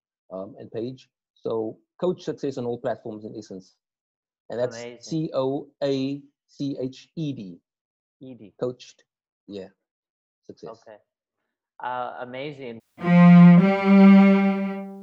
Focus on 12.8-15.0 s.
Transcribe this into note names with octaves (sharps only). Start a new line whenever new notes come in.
F3
G3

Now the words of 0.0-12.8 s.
um, and page. So coach success on all platforms in essence. And that's C O A C H E D. E D. Coached. Yeah. Success. Okay. Uh, amazing.